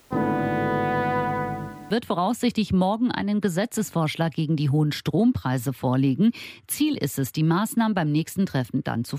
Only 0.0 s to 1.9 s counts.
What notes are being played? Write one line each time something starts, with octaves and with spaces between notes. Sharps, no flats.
G#1 A2 D3 B3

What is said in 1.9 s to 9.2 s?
wird voraussichtlich morgen einen Gesetzesvorschlag gegen die hohen Strompreise vorlegen. Ziel ist es, die Maßnahmen beim nächsten Treffen dann zu